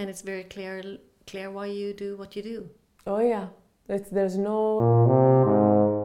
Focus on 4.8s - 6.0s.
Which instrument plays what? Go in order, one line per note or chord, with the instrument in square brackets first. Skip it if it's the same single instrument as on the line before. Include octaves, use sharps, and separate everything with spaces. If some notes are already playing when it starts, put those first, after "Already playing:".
Already playing: [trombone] A#2
C3
G#2